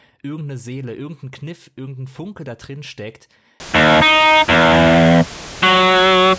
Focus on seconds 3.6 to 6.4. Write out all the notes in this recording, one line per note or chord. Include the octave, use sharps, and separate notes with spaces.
D#2
D#4
E2
F#3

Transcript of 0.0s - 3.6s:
irgendeine Seele, irgendein Kniff, irgendein Funke da drin steckt,